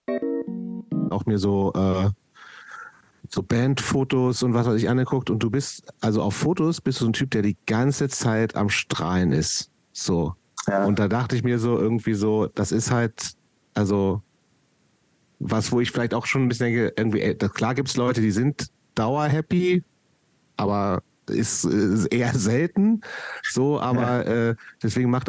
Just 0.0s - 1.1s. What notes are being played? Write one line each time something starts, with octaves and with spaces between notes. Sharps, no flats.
B3 G4 D5 E5 C#6 A#6
C#4 E4 A#4
F#3 A#3
D3 E3 G3 A3 C4 D#4